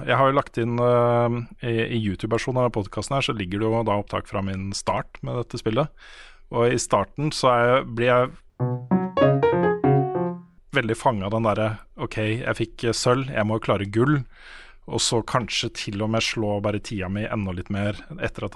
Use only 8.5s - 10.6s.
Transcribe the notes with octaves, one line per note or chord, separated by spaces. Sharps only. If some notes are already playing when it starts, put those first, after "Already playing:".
B2
F#3
C#5
C#3 D#5
A#4
F3
G#4
C#3 F#4
F3